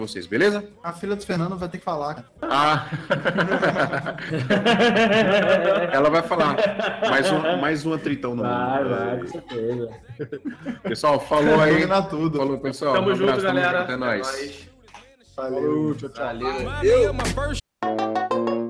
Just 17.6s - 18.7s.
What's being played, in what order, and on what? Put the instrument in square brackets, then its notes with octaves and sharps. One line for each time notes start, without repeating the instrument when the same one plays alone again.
[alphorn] A2 [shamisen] F#4
[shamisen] G4
F#4
[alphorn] A#2 [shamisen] C5
[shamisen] C#5